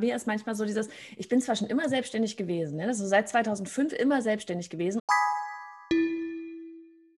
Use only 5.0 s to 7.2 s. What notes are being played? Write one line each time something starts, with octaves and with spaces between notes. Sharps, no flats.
G#5 B5 D6 D#6 G#6 B6
E4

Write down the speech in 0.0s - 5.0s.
mir ist manchmal so dieses, ich bin zwar schon immer selbstständig gewesen, ne? also seit 2005 immer selbstständig gewesen